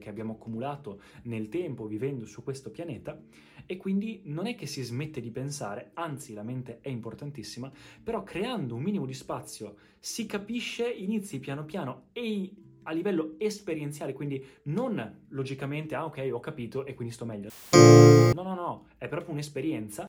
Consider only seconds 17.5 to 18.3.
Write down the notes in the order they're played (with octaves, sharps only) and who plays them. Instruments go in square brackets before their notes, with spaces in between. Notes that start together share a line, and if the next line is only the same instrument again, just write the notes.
[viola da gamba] A#2 [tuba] D3 [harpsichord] F3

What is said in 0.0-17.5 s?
che abbiamo accumulato nel tempo vivendo su questo pianeta, e quindi non è che si smette di pensare, anzi la mente è importantissima, però creando un minimo di spazio si capisce, inizi piano piano e a livello esperienziale, quindi non logicamente, ah ok, ho capito e quindi sto meglio.